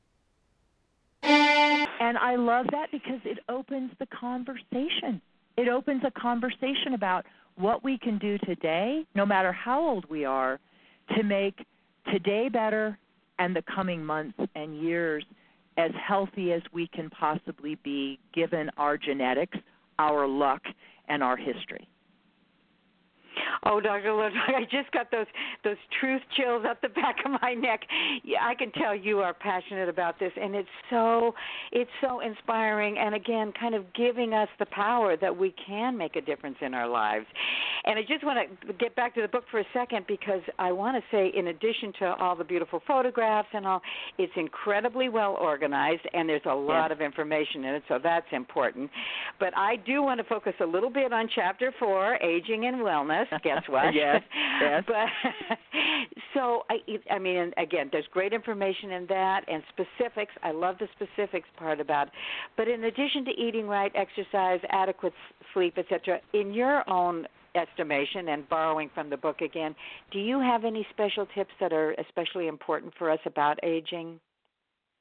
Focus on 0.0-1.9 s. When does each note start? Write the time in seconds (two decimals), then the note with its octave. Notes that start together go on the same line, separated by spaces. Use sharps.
1.25 D4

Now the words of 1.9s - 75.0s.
And I love that because it opens the conversation. It opens a conversation about what we can do today, no matter how old we are, to make today better and the coming months and years as healthy as we can possibly be given our genetics, our luck, and our history. Oh, Dr. Low Dog, I just got those those truth chills up the back of my neck. Yeah, I can tell you are passionate about this, and it's so it's so inspiring, and again, kind of giving us the power that we can make a difference in our lives. And I just want to get back to the book for a second because I want to say, in addition to all the beautiful photographs and all, it's incredibly well organized, and there's a lot of information in it, so that's important. But I do want to focus a little bit on chapter four, aging and wellness. Guess uh, what? yes. Yes. But so I, I mean, again, there's great information in that and specifics. I love the specifics part about. It. But in addition to eating right, exercise, adequate sleep, etc., in your own estimation and borrowing from the book again, do you have any special tips that are especially important for us about aging?